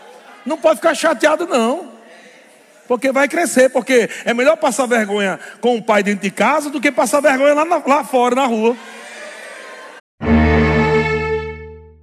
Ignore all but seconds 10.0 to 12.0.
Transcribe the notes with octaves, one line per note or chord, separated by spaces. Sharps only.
D#2 D#3 A4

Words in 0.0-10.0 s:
não pode ficar chateado, não. Porque vai crescer, porque é melhor passar vergonha com o pai dentro de casa do que passar vergonha lá, lá fora, na rua.